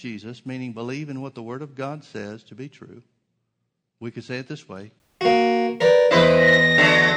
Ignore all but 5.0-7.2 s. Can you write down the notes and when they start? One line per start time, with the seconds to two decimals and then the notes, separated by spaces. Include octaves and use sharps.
5.21 A#3 F#4
5.81 A#4 B4 D5
6.11 E2 E4 B4 C5 D#5
6.41 A#6
6.78 D3 F#3 A3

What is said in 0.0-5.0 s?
Jesus, meaning believe in what the Word of God says to be true. We could say it this way